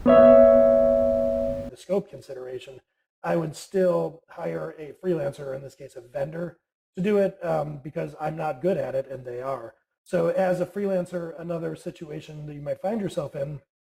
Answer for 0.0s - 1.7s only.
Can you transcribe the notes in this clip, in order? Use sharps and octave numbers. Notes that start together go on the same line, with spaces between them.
B3 C#5 E5